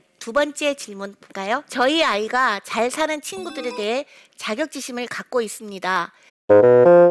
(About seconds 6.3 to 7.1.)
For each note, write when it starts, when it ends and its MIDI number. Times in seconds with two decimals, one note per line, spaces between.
6.49 6.61 44
6.63 6.81 47
6.85 7.07 53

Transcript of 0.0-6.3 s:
두 번째 질문 볼까요? 저희 아이가 잘 사는 친구들에 대해 자격지심을 갖고 있습니다.